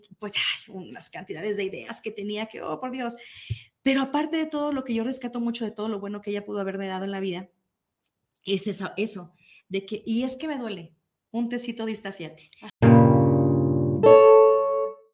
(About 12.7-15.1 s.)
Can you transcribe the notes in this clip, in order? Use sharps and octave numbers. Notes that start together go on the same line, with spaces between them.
G2 A#2 C#3 G3
A4 C#5